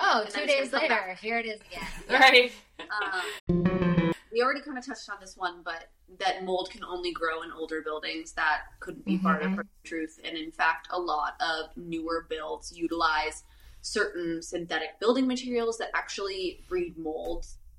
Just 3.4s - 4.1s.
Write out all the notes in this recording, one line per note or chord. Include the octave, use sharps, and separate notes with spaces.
F3
F#3
F3
E3